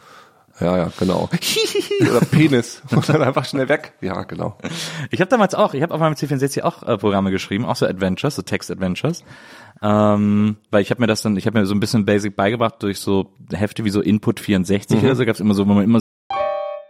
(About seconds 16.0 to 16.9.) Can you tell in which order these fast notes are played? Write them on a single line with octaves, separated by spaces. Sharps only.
G5 C#6 D5 D#5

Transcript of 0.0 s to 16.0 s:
Ja, ja, genau. Oder Penis. Und dann einfach schnell weg. Ja, genau. Ich habe damals auch, ich habe auf meinem C64 auch äh, Programme geschrieben, auch so Adventures, so Text-Adventures. Ähm, weil ich habe mir das dann, ich habe mir so ein bisschen Basic beigebracht durch so Hefte wie so Input 64 oder so, gab's immer so, wo man immer